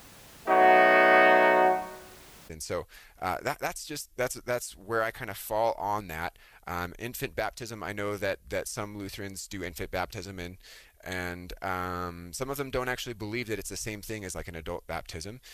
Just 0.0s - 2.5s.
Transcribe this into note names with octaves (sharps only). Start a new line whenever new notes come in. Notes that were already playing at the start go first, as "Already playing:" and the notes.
F#3 A3 B3 D#4 F#4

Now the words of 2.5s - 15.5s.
And so uh, that, that's just that's that's where I kind of fall on that. Um, infant baptism. I know that that some Lutherans do infant baptism and and um, some of them don't actually believe that it's the same thing as like an adult baptism.